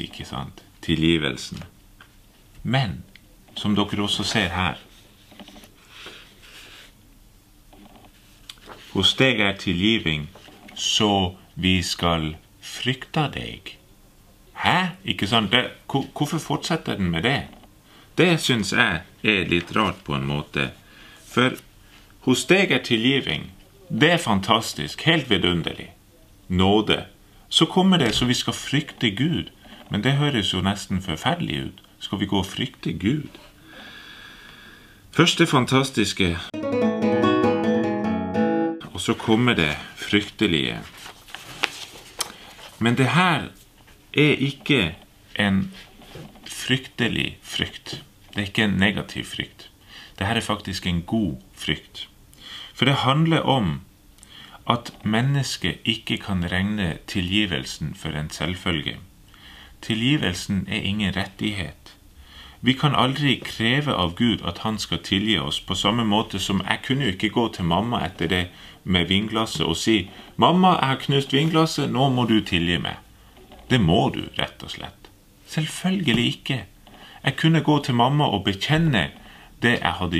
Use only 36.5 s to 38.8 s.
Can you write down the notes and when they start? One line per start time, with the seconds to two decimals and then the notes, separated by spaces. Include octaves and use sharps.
36.54 D#4
36.63 C#4
36.72 B3
36.81 E2 A3
37.02 G#3 B3
37.12 B2
37.22 D#4 F#4
37.43 E2 G#3 B3
37.64 A3
37.74 B2
37.83 G#3
38.04 F#2 A3
38.34 C#3 E3 A3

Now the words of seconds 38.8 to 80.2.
og så kommer det fryktelige. Men det her er ikke en fryktelig frykt. Det er ikke en negativ frykt. Dette er faktisk en god frykt. For det handler om at mennesket ikke kan regne tilgivelsen for en selvfølge. Tilgivelsen er ingen rettighet. Vi kan aldri kreve av Gud at han skal tilgi oss, på samme måte som jeg kunne jo ikke gå til mamma etter det med vinglasset og si 'Mamma, jeg har knust vinglasset, nå må du tilgi meg'. Det må du, rett og slett. Selvfølgelig ikke. Jeg kunne gå til mamma og bekjenne det jeg hadde